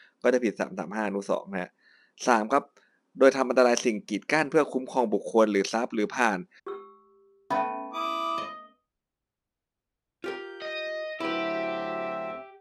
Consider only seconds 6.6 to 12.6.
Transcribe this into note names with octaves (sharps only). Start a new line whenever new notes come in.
G4 E6
A3 B3 C#4 E5 B5
E4 D6 D#6
D#5
F4 G4 A#4 G6
D#5
D2 F#3 C4 E4 G4 B4 E5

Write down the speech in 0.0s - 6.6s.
ก็จะผิดสามสามห้าอนุสองนะสามครับโดยทำอันตรายสิ่งกีดกั้นเพื่อคุ้มครองบุคคลหรือทรัพย์หรือผ่าน